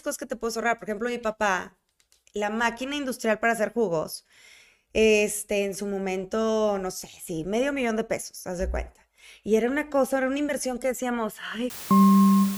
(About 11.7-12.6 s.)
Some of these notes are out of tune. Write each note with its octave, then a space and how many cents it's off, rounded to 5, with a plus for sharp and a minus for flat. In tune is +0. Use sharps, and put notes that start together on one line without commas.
G3 +0 C6 +35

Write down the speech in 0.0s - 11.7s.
cosas que te puedes ahorrar. Por ejemplo, mi papá, la máquina industrial para hacer jugos, este, en su momento, no sé, sí, medio millón de pesos, haz de cuenta. Y era una cosa, era una inversión que decíamos, ay,